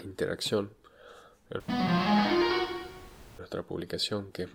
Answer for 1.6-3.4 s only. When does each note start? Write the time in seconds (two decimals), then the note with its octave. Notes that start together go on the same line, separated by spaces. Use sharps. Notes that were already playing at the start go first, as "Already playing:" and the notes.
1.70 B3
1.80 F#3
1.88 F3
1.98 F#3
2.06 G#3
2.18 B3
2.25 D#4
2.31 F4
2.42 A#4
2.51 F#4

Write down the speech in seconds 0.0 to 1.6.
interacción en